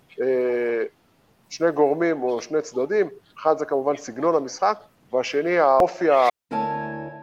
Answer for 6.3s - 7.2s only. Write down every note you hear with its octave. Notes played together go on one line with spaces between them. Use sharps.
D2 E4 A#4 C#5 G#5 A5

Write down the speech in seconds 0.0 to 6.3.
אה, שני גורמים או שני צדדים, אחד זה כמובן סגנון המשחק, והשני האופי